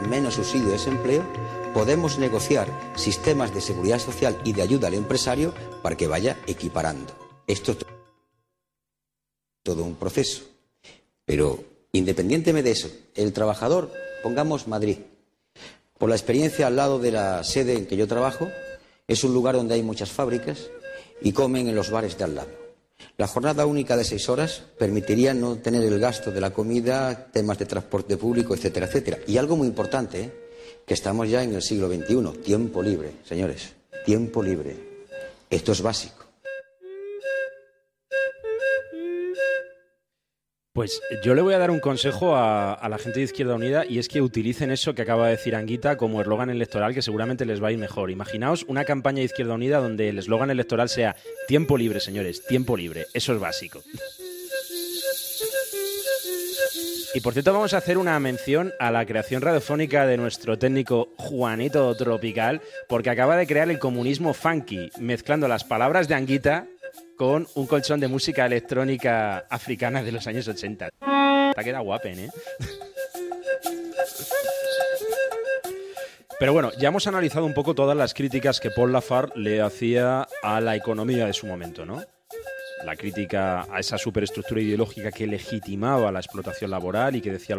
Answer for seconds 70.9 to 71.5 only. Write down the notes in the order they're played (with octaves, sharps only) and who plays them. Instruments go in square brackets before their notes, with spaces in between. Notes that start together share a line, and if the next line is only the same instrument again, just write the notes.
[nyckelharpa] C#4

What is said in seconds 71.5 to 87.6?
Te ha quedado guapen, ¿eh? Pero bueno, ya hemos analizado un poco todas las críticas que Paul Lafargue le hacía a la economía de su momento, ¿no? La crítica a esa superestructura ideológica que legitimaba la explotación laboral y que decía a